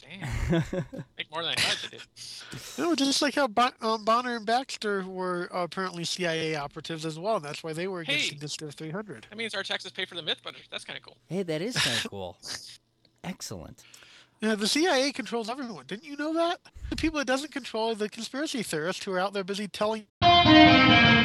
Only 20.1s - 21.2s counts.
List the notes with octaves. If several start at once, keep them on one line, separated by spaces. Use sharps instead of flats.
F4
D#4
C4
A#3
A#3